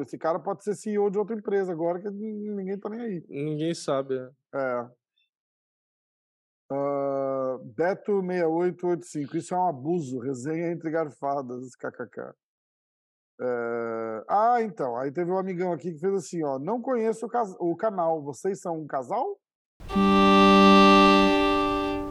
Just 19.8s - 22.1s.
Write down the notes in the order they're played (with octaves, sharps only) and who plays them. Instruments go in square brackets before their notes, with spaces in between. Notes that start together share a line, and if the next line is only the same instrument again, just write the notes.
[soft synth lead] G3 [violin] D4 G4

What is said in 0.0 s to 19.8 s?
Esse cara pode ser CEO de outra empresa agora que ninguém tá nem aí. Ninguém sabe. é. É. Ah, Beto 6885, isso é um abuso, resenha entre garfadas, kkk. É, Ah, então, aí teve um amigão aqui que fez assim, ó, não conheço o, cas- o canal, vocês são um casal?